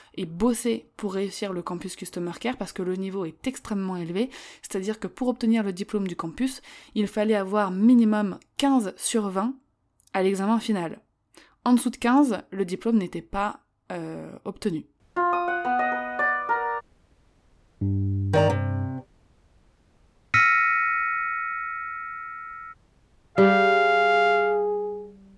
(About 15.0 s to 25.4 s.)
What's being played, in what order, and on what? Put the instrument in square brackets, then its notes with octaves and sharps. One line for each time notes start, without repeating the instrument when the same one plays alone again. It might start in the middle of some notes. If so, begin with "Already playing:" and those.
[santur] F4
D#6
F#5
B3
D#5
B4
D5
A#4
[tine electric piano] G2
[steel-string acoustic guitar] D#3 D5 A#5
C3
[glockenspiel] E6 F6 A#6 B6 C#7 D#7
[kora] G3 G4 [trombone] G#4 [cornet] F5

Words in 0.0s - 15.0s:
et bosser pour réussir le campus Customer Care parce que le niveau est extrêmement élevé. C'est-à-dire que pour obtenir le diplôme du campus, il fallait avoir minimum 15 sur 20 à l'examen final. En dessous de 15, le diplôme n'était pas euh, obtenu.